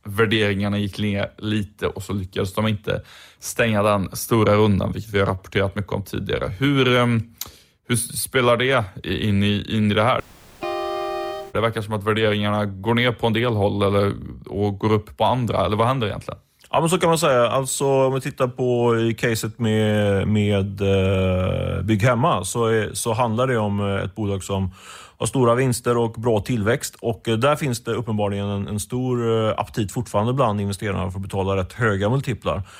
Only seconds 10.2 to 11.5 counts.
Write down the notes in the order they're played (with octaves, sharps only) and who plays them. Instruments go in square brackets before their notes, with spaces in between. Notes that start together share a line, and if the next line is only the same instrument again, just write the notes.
[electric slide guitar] F4 [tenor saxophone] G4 [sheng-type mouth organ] D#5